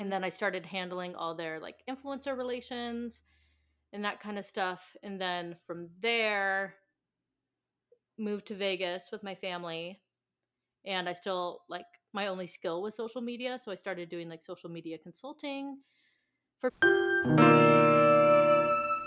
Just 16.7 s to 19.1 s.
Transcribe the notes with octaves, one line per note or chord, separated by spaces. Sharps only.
F4 G4 G6
B2 D#3
A#3 F4 D5 E6